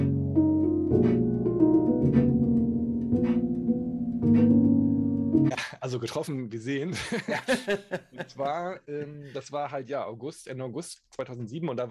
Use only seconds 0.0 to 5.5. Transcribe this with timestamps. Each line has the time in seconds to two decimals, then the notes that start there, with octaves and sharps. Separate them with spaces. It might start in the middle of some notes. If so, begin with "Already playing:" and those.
Already playing: F#1 F#2 C#3 G#3
0.35 D#4
0.63 F4
0.91 B1 A#2 F3 G#3 F#4
1.45 F4
1.60 D#4
1.73 D#4
1.87 B3
2.01 F1 D#2 C#3 F#3 A#3
2.15 B3
2.29 B3
2.43 A#3
2.57 A#3
3.12 A#1 A#2 F3 B3
3.67 B3
4.22 A#1 G#2 D#3 A#3
4.36 B3
4.50 C#4
4.63 C#4
5.33 C#3 D#4